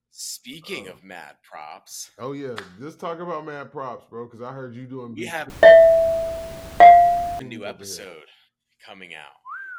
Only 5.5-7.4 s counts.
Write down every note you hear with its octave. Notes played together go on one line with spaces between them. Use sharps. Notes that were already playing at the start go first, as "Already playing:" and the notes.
E5
F5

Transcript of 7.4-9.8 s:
a new episode coming out.